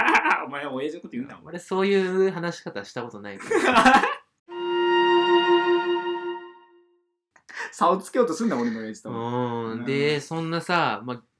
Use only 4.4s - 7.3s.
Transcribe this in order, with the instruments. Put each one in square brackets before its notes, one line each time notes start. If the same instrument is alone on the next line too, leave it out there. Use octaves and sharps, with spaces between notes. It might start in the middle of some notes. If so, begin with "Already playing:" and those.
[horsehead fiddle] F4 A#5